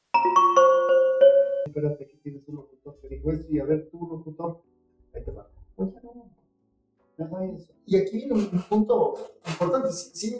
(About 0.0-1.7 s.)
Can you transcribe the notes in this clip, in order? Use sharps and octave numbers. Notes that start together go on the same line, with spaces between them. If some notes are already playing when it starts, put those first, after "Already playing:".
A#5
F4
C#6
C5 C#6
C5
C#5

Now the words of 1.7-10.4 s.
espérate, aquí tienes un locutor que dijo eso, y a ver, tú, locutor, ahí te va. Oye, no, no. Y aquí viene un, punto importante, sí,